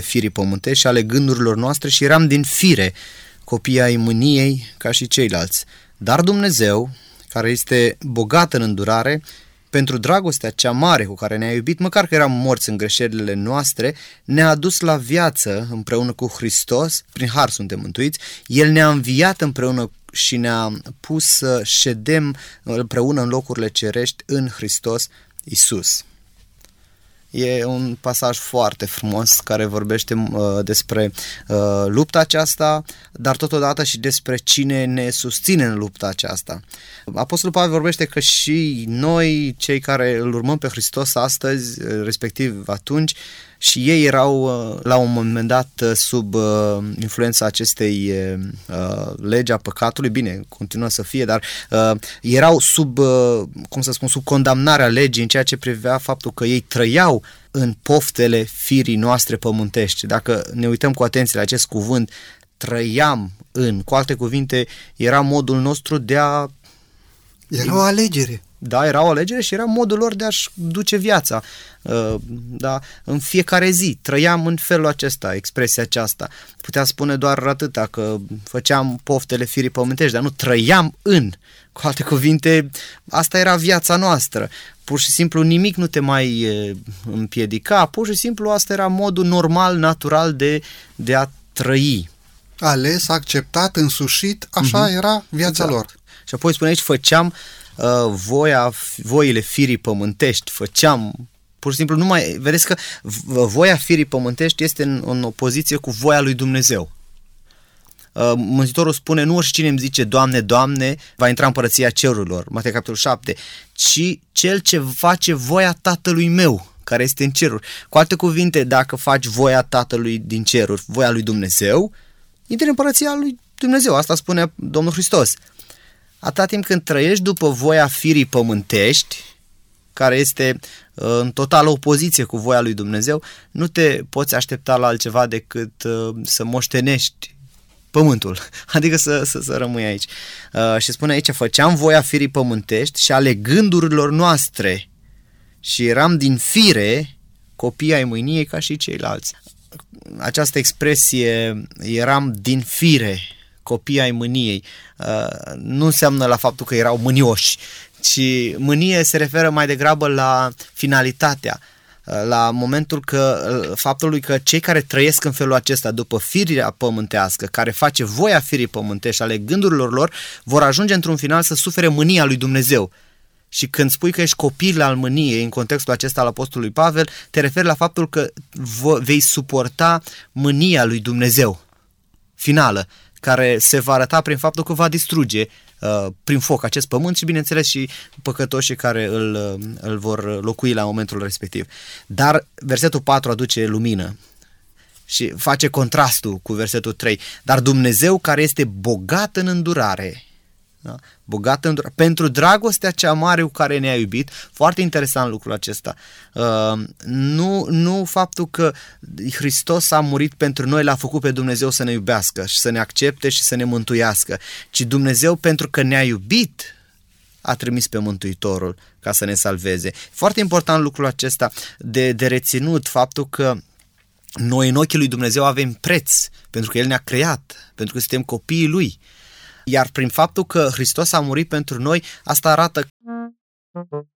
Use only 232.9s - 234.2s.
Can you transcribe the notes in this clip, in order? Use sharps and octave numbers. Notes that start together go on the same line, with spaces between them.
A#3
F3
D3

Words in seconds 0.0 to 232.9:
firii pământești și ale gândurilor noastre și eram din fire, copii ai mâniei ca și ceilalți. Dar Dumnezeu, care este bogat în îndurare, pentru dragostea cea mare cu care ne-a iubit, măcar că eram morți în greșelile noastre, ne-a adus la viață împreună cu Hristos, prin har suntem mântuiți, El ne-a înviat împreună și ne-a pus să ședem împreună în locurile cerești în Hristos Isus. E un pasaj foarte frumos care vorbește uh, despre uh, lupta aceasta, dar totodată și despre cine ne susține în lupta aceasta. Apostolul Pavel vorbește că și noi, cei care îl urmăm pe Hristos astăzi, respectiv atunci, și ei erau uh, la un moment dat uh, sub uh, influența acestei legi a păcatului, bine, continuă să fie, dar erau sub, cum să spun, sub condamnarea legii în ceea ce privea faptul că ei trăiau în poftele firii noastre pământești. Dacă ne uităm cu atenție la acest cuvânt, trăiam în, cu alte cuvinte, era modul nostru de a era o alegere. Da, era o alegere și era modul lor de a-și duce viața. Uh, da, în fiecare zi trăiam în felul acesta, expresia aceasta. Putea spune doar atâta, că făceam poftele firii pământești, dar nu trăiam în. Cu alte cuvinte, asta era viața noastră. Pur și simplu nimic nu te mai împiedica, pur și simplu asta era modul normal, natural de, de a trăi. Ales, acceptat, însușit, așa uh-huh. era viața exact. lor. Și apoi spune aici, făceam uh, voia, voile firii pământești, făceam pur și simplu nu mai, vedeți că voia firii pământești este în, în opoziție cu voia lui Dumnezeu. Uh, Mântuitorul spune, nu oricine îmi zice, Doamne, Doamne, va intra în împărăția cerurilor, Matei capitolul 7, ci cel ce face voia Tatălui meu, care este în ceruri. Cu alte cuvinte, dacă faci voia Tatălui din ceruri, voia lui Dumnezeu, intri în împărăția lui Dumnezeu. Asta spune Domnul Hristos atâta timp când trăiești după voia firii pământești, care este uh, în totală opoziție cu voia lui Dumnezeu, nu te poți aștepta la altceva decât uh, să moștenești pământul, adică să, să, să rămâi aici. Uh, și spune aici, făceam voia firii pământești și ale gândurilor noastre și eram din fire copii ai mâiniei ca și ceilalți. Această expresie, eram din fire, copii ai mâniei. Uh, nu înseamnă la faptul că erau mânioși, ci mânie se referă mai degrabă la finalitatea, uh, la momentul că, uh, faptului că cei care trăiesc în felul acesta după firea pământească, care face voia firii pământești ale gândurilor lor, vor ajunge într-un final să sufere mânia lui Dumnezeu. Și când spui că ești copil al mâniei, în contextul acesta al Apostolului Pavel, te referi la faptul că vei suporta mânia lui Dumnezeu finală, care se va arăta prin faptul că va distruge uh, prin foc acest pământ și, bineînțeles, și păcătoșii care îl, uh, îl vor locui la momentul respectiv. Dar versetul 4 aduce lumină și face contrastul cu versetul 3. Dar Dumnezeu care este bogat în îndurare, da? Bogat în, pentru dragostea cea mare cu care ne-a iubit. Foarte interesant lucrul acesta. Uh, nu, nu faptul că Hristos a murit pentru noi, l-a făcut pe Dumnezeu să ne iubească și să ne accepte și să ne mântuiască, ci Dumnezeu pentru că ne-a iubit a trimis pe Mântuitorul ca să ne salveze. Foarte important lucrul acesta de, de reținut, faptul că noi în ochii lui Dumnezeu avem preț, pentru că El ne-a creat, pentru că suntem copiii Lui. Iar prin faptul că Hristos a murit pentru noi, asta arată